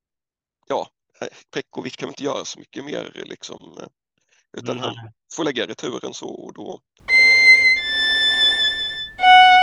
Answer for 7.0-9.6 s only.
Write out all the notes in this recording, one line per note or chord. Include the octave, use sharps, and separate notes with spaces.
C7
A6
F#5